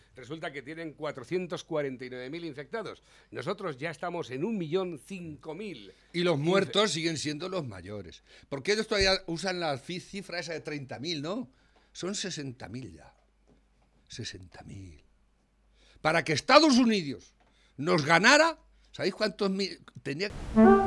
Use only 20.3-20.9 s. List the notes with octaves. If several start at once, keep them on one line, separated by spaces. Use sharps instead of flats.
A3
G4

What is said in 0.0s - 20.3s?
resulta que tienen 449.000 infectados. Nosotros ya estamos en 1.005.000. Y los muertos siguen siendo los mayores. Porque ellos todavía usan la cifra esa de 30.000, ¿no? Son 60.000 ya. 60.000. Para que Estados Unidos nos ganara, ¿sabéis cuántos tenía